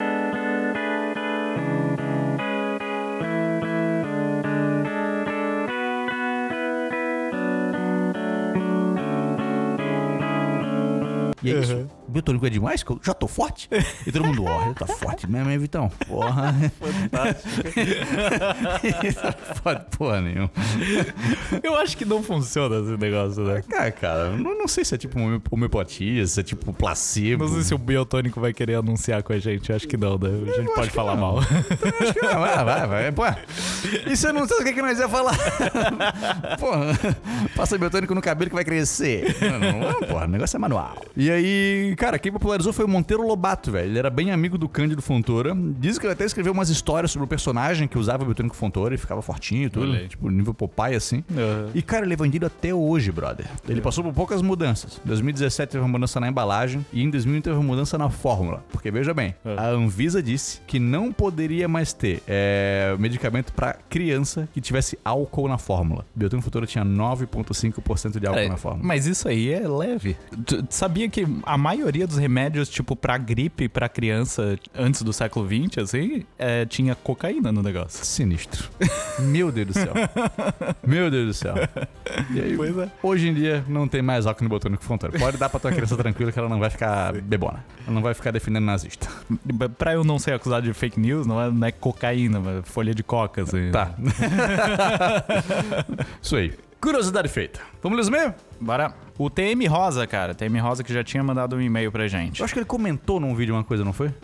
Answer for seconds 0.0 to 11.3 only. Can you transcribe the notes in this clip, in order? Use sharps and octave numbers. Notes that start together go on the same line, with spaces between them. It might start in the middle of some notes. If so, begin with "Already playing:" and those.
Already playing: G#3 B3 D4 A4
G#3 B3 D4 A4
A3 D4 G#4 B4
A3 D4 G#4 B4
C#3 E3 G#3 D4
C#3 E3 G#3 D4
G#3 C#4 G#4 B4
G#3 C#4 G#4 B4
E3 A3 E4
E3 A3 E4
D3 G#3 D4
D3 G#3 D4
G#3 D4 A4
G#3 D4 A4
B3 F#4 B4
B3 F#4 B4
B3 E4 B4
B3 E4 B4
F#3 B3 D4
F#3 B3 D4
F#3 A3 D4
F#3 A3 D4
D3 A3 C#4 F#4
D3 A3 C#4 F#4
D3 G#3 C#4 E4 G#4
D3 G#3 C#4 E4 G#4
D3 A3 C#4
D3 A3 C#4